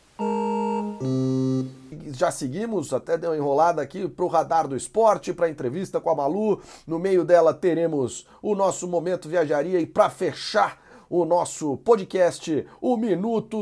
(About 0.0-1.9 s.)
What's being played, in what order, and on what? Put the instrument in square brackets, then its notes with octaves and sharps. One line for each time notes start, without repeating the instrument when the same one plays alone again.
[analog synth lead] G#3 [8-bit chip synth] A#4 A5 A#5
[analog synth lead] C3 [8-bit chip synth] C4 G4